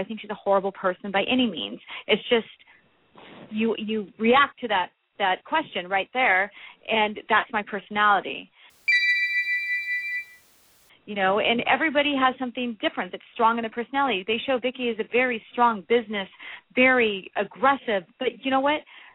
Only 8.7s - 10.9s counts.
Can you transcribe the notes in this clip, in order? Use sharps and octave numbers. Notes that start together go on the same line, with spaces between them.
B6 D7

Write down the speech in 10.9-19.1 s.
You know, and everybody has something different that's strong in their personality. They show Vicki is a very strong business, very aggressive, but you know what?